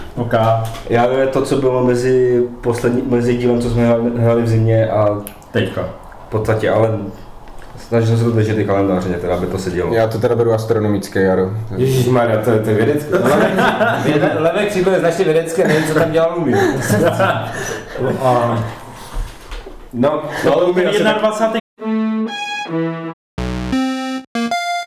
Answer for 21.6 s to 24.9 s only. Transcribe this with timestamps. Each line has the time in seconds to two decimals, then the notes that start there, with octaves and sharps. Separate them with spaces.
21.82 A3
22.29 G#5
22.70 E3
23.38 B1
23.72 C4
24.35 A#3
24.51 F5